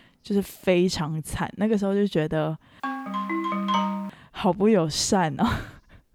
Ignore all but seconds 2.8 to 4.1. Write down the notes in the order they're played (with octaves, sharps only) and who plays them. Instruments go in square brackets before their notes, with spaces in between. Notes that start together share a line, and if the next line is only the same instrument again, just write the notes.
[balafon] C4 C#6
G3
C6
E4
C6
G3
C6
G3 A#5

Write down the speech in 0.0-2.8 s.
就是非常惨。那个时候就觉得